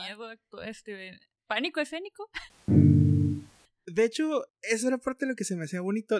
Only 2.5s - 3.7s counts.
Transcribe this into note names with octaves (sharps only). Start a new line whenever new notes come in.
G2 A#2 D3 D#3